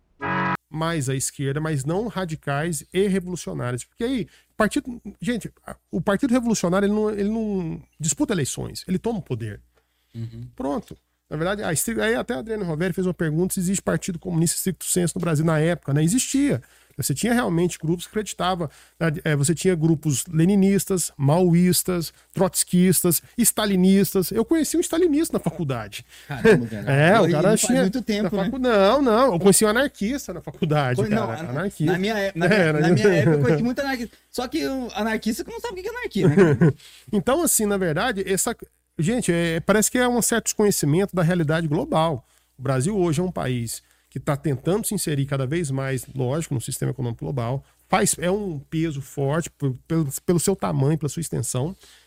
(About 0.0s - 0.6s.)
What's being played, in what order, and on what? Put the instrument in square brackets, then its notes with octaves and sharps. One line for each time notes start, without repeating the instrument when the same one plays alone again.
[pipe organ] F#2 C#3 F#3 E4 G#4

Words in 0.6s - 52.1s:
mais à esquerda, mas não radicais e revolucionárias. Porque aí, partido. Gente, o Partido Revolucionário ele não, ele não disputa eleições, ele toma o poder. Uhum. Pronto. Na verdade, aí até a Adriano Roveri fez uma pergunta se existe Partido Comunista Estricto Senso no Brasil na época, né? Existia. Você tinha realmente grupos que acreditavam, né? é, você tinha grupos leninistas, maoístas, trotskistas, stalinistas. Eu conheci um stalinista na faculdade. Caramba, cara. É, o cara tinha. muito tempo, né? facu... Não, não. Eu conheci um anarquista na faculdade. Foi, cara. Não, anarquista. Na minha, na, é, na minha época, eu conheci muito anarquista. Só que o anarquista que não sabe o que é anarquia, né? então, assim, na verdade, essa. Gente, é, parece que é um certo desconhecimento da realidade global. O Brasil hoje é um país que está tentando se inserir cada vez mais, lógico, no sistema econômico global. Faz, é um peso forte pelo, pelo seu tamanho, pela sua extensão.